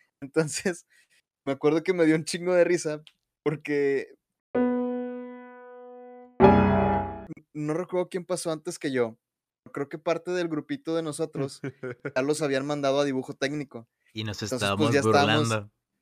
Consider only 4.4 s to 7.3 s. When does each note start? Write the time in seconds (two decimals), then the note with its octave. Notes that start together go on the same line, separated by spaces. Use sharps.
4.55 B3
6.40 F#1 C2 G3 G#4 D5 G#5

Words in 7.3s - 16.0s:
no recuerdo quién pasó antes que yo. Creo que parte del grupito de nosotros ya los habían mandado a dibujo técnico. Y nos Entonces, pues, estábamos ya estábamos- burlando.